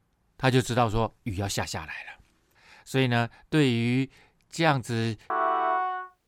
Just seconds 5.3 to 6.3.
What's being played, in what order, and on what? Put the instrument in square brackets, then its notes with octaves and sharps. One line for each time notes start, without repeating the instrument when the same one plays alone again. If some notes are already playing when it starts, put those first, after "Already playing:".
Already playing: [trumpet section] A3 E4 F#4 G4 F#5